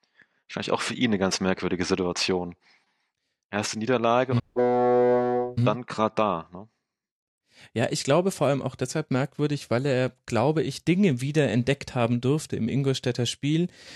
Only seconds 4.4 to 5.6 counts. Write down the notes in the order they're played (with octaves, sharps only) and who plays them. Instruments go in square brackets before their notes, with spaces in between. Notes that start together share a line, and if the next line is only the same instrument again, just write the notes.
[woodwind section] B2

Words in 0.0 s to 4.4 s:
Wahrscheinlich auch für ihn eine ganz merkwürdige Situation. Erste Niederlage mhm.